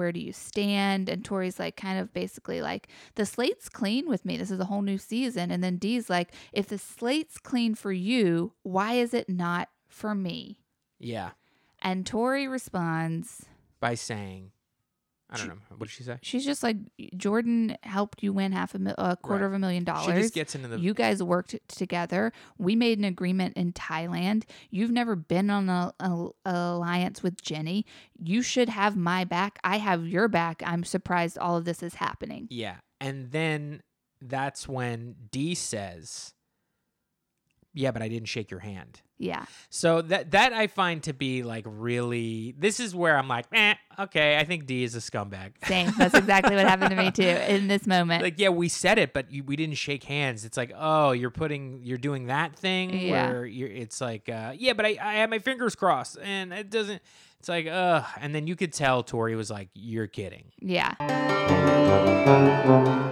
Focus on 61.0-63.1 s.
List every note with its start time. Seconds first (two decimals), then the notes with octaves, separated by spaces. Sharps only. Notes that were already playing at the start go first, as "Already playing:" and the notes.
Already playing: D3
61.09 C4
61.29 G3
61.47 F#2 D3
61.67 C4
61.87 G2 G3
62.07 E4
62.26 C#3 F#3
62.46 A3
62.65 C3 F#3
62.86 C#3